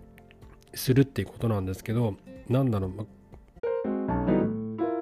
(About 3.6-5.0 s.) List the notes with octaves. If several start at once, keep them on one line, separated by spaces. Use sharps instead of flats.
A#4 C5
G#3 C4 F#4
B1 C#4 A5
D3 E3 F#3 G3 B3 D#4
A2
E4 F4 A#4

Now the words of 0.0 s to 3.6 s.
するっていうことなんですけどなんだろう